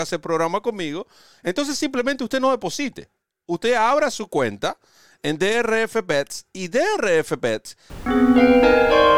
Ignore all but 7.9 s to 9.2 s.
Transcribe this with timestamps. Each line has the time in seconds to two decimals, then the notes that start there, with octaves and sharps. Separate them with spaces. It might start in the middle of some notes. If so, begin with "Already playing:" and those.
8.06 B3 C4 G#4
8.36 B4 F5 G5
8.63 D#4 A#4 D#5 G#5
8.90 A#4 C5 D5 C6 C#6 G6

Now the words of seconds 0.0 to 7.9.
hace el programa conmigo, entonces simplemente usted no deposite. Usted abra su cuenta en DRF Bets y DRF Bets